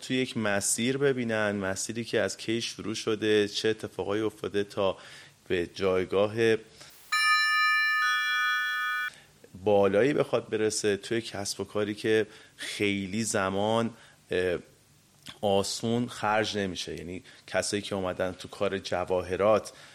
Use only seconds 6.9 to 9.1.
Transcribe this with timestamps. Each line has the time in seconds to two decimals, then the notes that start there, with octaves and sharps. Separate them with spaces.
7.12 D#6 A6 D7
8.02 F#6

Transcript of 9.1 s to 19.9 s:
بالایی بخواد برسه توی کسب و کاری که خیلی زمان آسون خرج نمیشه. یعنی کسایی که اومدن تو کار جواهرات